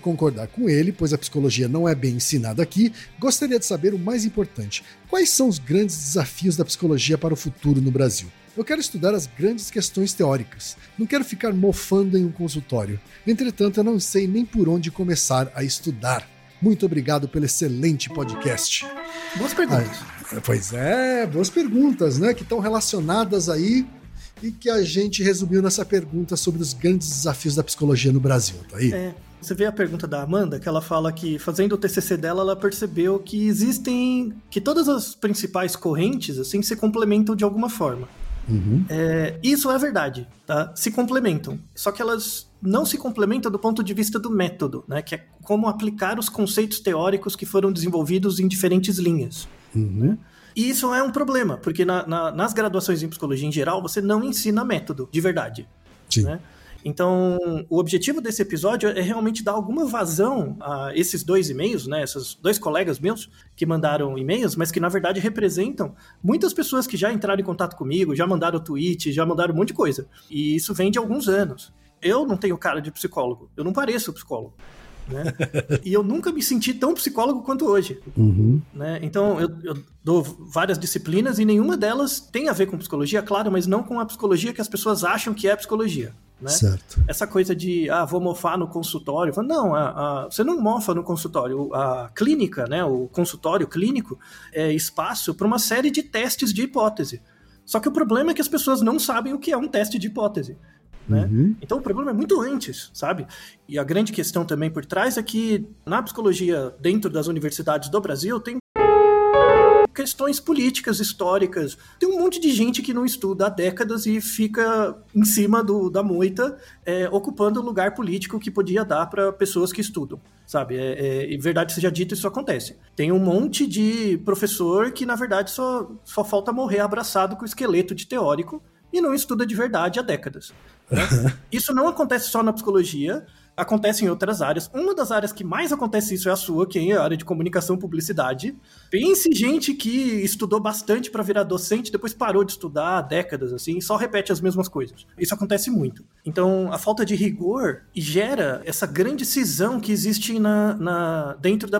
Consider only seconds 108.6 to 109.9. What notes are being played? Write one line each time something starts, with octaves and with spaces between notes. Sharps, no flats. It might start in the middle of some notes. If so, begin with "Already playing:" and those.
A4
G#4
C#5
B4
A4
G#4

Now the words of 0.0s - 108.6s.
concordar com ele, pois a psicologia não é bem ensinada aqui, gostaria de saber o mais importante: quais são os grandes desafios da psicologia para o futuro no Brasil? Eu quero estudar as grandes questões teóricas. Não quero ficar mofando em um consultório. Entretanto, eu não sei nem por onde começar a estudar. Muito obrigado pelo excelente podcast. Boas perguntas. Ah, pois é, boas perguntas, né? Que estão relacionadas aí e que a gente resumiu nessa pergunta sobre os grandes desafios da psicologia no Brasil, tá aí? É. Você vê a pergunta da Amanda, que ela fala que fazendo o TCC dela, ela percebeu que existem, que todas as principais correntes assim se complementam de alguma forma. Uhum. É, isso é verdade, tá? Se complementam. Só que elas não se complementam do ponto de vista do método, né? Que é como aplicar os conceitos teóricos que foram desenvolvidos em diferentes linhas. Uhum. E isso é um problema, porque na, na, nas graduações em psicologia em geral, você não ensina método de verdade. Sim. Né? Então, o objetivo desse episódio é realmente dar alguma vazão a esses dois e-mails, né? Esses dois colegas meus que mandaram e-mails, mas que na verdade representam muitas pessoas que já entraram em contato comigo, já mandaram tweet, já mandaram um monte de coisa. E isso vem de alguns anos. Eu não tenho cara de psicólogo, eu não pareço psicólogo. Né? e eu nunca me senti tão psicólogo quanto hoje. Uhum. Né? Então, eu, eu, dou várias disciplinas e nenhuma delas tem a ver com psicologia, claro, mas não com a psicologia que as pessoas acham que é psicologia. Né? Certo. Essa coisa de, ah, vou mofar no consultório. Não, a, a, você não mofa no consultório. A clínica, né, o consultório clínico, é espaço para uma série de testes de hipótese. Só que o problema é que as pessoas não sabem o que é um teste de hipótese. Né? Uhum. Então o problema é muito antes, sabe? E a grande questão também por trás é que na psicologia, dentro das universidades do Brasil, tem